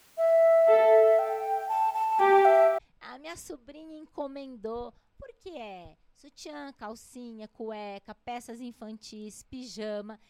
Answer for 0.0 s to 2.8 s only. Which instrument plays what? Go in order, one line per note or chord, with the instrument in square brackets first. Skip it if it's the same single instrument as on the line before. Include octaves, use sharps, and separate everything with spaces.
[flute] E5
[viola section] A4
[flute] G5
A5
A5
[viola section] G4 [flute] G5
[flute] E5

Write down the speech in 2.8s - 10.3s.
A minha sobrinha encomendou. Porque é sutiã, calcinha, cueca, peças infantis, pijama.